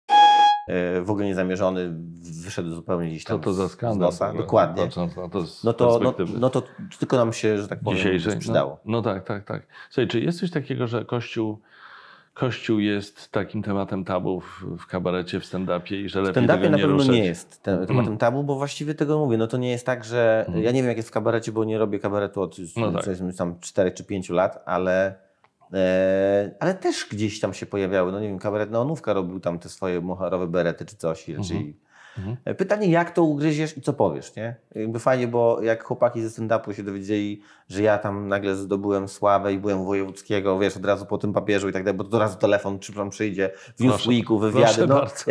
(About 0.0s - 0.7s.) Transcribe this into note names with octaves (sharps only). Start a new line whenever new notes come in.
G#5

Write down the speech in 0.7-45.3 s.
e, w ogóle niezamierzony, wyszedł zupełnie gdzieś Co tam to za skandal? Dokładnie. Patrząc na to z No to, no, no to tylko nam się, że tak powiem, dzisiejszej. przydało. No, no tak, tak, tak. Słuchaj, czy jest coś takiego, że Kościół, Kościół jest takim tematem tabu w, w kabarecie, w stand-upie i że W lepiej stand-upie tego na pewno ruszać? nie jest te- tematem tabu, bo właściwie tego mówię. No to nie jest tak, że. Ja nie wiem, jak jest w kabarecie, bo nie robię kabaretu od No tak. tam 4 czy 5 lat, ale. E, ale też gdzieś tam się pojawiały. No nie wiem, kabaret Neonówka robił tam te swoje moharowe berety czy coś. i Raczej. E, Pytanie, jak to ugryziesz i co powiesz, nie? Jakby fajnie, bo jak chłopaki ze stand-upu się dowiedzieli, że ja tam nagle zdobyłem sławę i byłem wojewódzkiego, wiesz, od razu po tym papieżu i tak dalej, bo to od razu telefon, czy tam przyjdzie, w Newsweeku, wywiady, no bardzo.